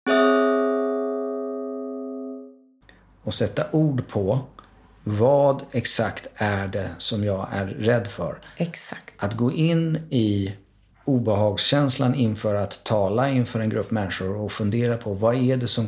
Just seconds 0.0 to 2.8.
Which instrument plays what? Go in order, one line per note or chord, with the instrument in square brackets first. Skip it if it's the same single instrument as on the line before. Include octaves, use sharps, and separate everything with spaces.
[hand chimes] C4 G#4 C#5 E5 D#6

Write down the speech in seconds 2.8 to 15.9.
och sätta ord på vad exakt är det som jag är rädd för? Exakt. Att gå in i obehagskänslan inför att tala inför en grupp människor och fundera på vad är det som